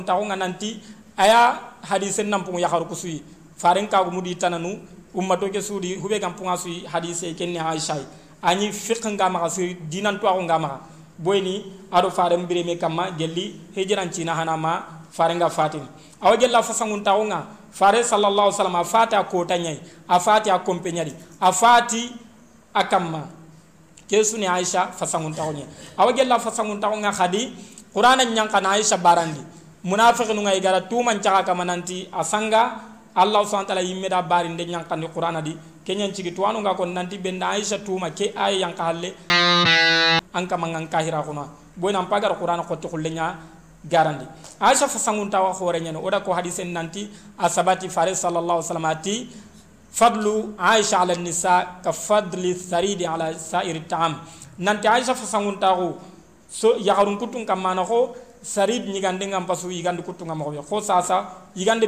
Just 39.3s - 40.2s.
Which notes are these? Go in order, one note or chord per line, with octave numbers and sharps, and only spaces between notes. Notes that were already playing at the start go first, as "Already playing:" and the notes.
Already playing: F3
E3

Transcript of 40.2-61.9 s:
anka mangan kahira kuna. Boyna pagar qur'ana ko to kullenya garandi. Aisha fasangun tawa hore nyane oda ko hadisen nanti asabati fare sallallahu alaihi wasallam fadlu aisha ala nisa ka fadli tharidi ala sa'ir ta'am nanti aisha fasangun tawo so yaharun kutun kamana ko sarid ñigande ngam pasu yigande kuttunga mogoɓe ko sasa yigande